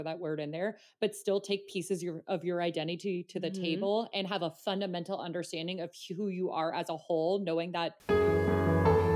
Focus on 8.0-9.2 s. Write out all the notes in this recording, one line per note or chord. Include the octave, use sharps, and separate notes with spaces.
F#2 G#4 G#5
E3
F#2
E3
E2 A4 A5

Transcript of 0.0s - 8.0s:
that word in there but still take pieces your, of your identity to the Mhm. table and have a fundamental understanding of who you are as a whole knowing that